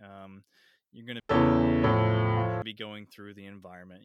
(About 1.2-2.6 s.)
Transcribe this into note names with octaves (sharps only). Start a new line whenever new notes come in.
E2 C#3 E3 A4 C#5
A2 F3 A4 C#5
F3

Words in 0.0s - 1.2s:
um, you're going to